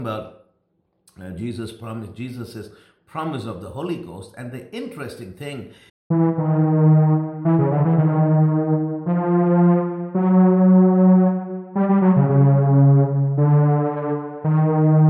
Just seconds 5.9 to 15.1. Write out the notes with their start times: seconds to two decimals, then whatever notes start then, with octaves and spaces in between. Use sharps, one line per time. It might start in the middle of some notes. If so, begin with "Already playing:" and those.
6.10 E3
6.38 D#3
7.45 E3
7.59 C#3
7.71 D3
7.85 E3
7.98 D#3
9.06 F3
10.15 F#3
11.75 G3
11.89 G3
12.02 F#3
12.16 C#3
12.29 C#3
13.37 D3
14.44 D#3